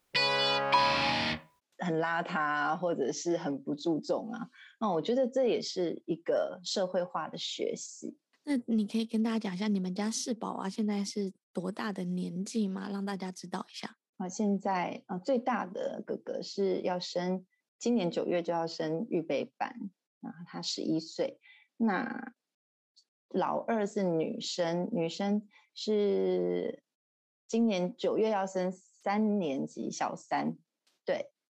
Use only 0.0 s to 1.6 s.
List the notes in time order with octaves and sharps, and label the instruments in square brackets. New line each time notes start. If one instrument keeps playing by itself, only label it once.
[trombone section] C#3 G#3 C#4 [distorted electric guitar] B4
[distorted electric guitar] D#2 G#5 [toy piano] B5